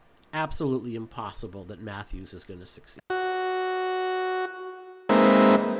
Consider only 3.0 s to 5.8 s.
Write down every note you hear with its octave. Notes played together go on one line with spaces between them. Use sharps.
F#4
G#3 A#3 C4 D#4 B4 E5